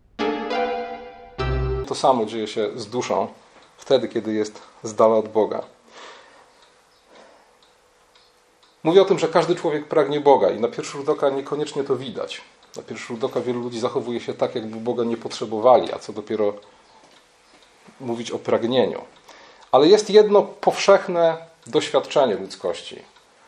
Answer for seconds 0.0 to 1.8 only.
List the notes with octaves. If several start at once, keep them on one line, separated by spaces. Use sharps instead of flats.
A#3 D4 G#4 A4
B4 F5 G5
B1 C3 G4 E6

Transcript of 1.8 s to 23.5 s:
to samo dzieje się z duszą wtedy, kiedy jest z dala od Boga. Mówię o tym, że każdy człowiek pragnie Boga i na pierwszy rzut oka niekoniecznie to widać. Na pierwszy rzut oka wielu ludzi zachowuje się tak, jakby Boga nie potrzebowali, a co dopiero mówić o pragnieniu. Ale jest jedno powszechne doświadczenie ludzkości,